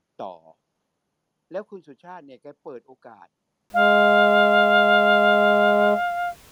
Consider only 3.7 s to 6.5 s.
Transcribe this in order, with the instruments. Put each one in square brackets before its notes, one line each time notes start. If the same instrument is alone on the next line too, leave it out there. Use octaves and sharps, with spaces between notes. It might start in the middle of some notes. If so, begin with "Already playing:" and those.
[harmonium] G#3 [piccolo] F5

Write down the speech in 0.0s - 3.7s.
ต่อแล้วคุณสุชาติเนี่ยแกเปิดโอกาส